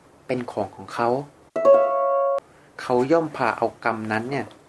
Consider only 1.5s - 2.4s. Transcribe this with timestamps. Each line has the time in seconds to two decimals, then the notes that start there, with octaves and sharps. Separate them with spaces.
1.56 E5
1.65 C#5
1.74 F5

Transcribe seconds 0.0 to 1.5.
เป็นของของเขา